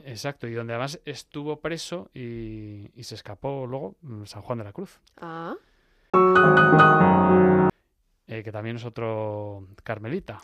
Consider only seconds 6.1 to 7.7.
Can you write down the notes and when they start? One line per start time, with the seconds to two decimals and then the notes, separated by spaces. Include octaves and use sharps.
6.13 F#3 C#6 E6
6.35 D#6 F#6
6.43 G#1
6.57 D#6 F#6
6.72 D#3
6.79 D#6 F#6
7.00 F#2
7.29 F#3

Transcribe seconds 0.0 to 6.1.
Exacto, y donde además estuvo preso y, y se escapó luego mm, San Juan de la Cruz, Ah,